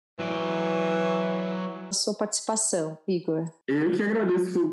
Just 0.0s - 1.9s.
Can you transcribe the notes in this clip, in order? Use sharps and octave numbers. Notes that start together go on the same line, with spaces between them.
E3 F#3 D5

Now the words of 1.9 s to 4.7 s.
sua participação, Igor. Eu que agradeço